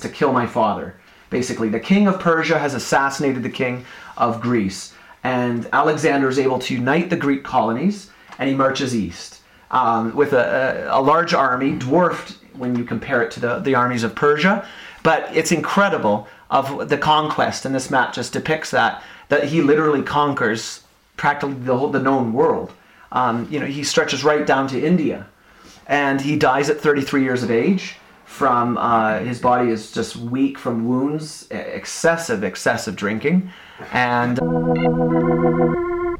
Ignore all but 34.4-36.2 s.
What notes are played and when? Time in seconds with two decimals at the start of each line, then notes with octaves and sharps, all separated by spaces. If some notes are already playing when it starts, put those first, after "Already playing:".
Already playing: E3 B3
34.76 F5
35.10 E4
35.21 F4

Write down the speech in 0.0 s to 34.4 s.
to kill my father. Basically, the king of Persia has assassinated the king of Greece, and Alexander is able to unite the Greek colonies, and he marches east um, with a, a, a large army, dwarfed when you compare it to the, the armies of Persia. But it's incredible of the conquest, and this map just depicts that, that he literally conquers practically the, whole, the known world. Um, you know, he stretches right down to India. And he dies at 33 years of age. from uh, his body is just weak from wounds, excessive, excessive drinking, and